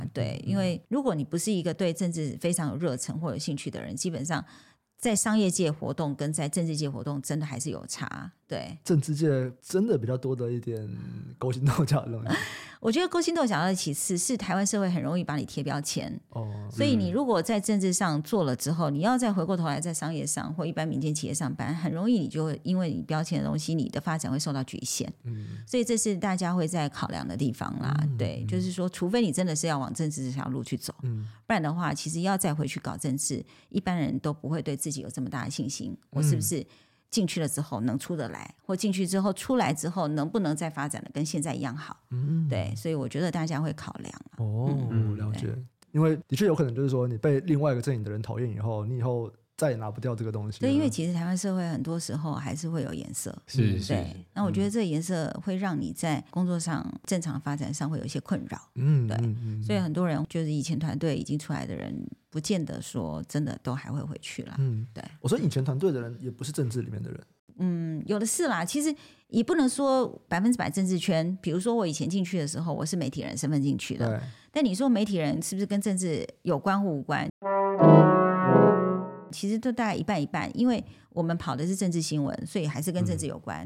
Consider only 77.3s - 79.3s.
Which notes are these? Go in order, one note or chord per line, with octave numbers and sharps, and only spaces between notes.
G3
D#3 F#3 G#3 C4 E4
C3 E3 G#3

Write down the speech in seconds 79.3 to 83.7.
其实都大概一半一半，因为我们跑的是政治新闻，所以还是跟政治有关。